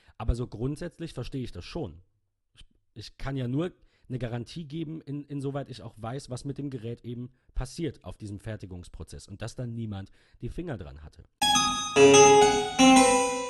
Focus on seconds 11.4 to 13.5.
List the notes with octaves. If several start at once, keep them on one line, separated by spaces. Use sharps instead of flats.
G#5
D#6
C#3
G#4
F#5
C4
B4